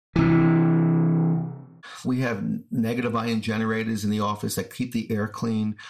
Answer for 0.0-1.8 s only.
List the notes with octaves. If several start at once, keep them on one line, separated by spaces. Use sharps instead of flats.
C3 E3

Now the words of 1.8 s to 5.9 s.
We have negative ion generators in the office that keep the air clean.